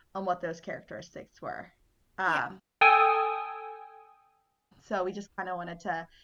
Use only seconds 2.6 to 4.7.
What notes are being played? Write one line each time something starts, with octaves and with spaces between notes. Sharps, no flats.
A4 G5 G#5 D#6 E6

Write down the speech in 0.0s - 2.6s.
on what those characteristics were. Um, Yeah.